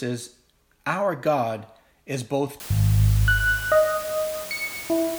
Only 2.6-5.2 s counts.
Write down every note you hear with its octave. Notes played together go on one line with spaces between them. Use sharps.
G#1
F#6
D#5
C#7
E4